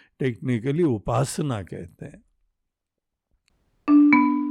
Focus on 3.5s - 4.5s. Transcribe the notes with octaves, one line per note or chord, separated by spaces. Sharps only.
D4
B3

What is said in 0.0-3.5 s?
टेक्निकली उपासना कहते हैं।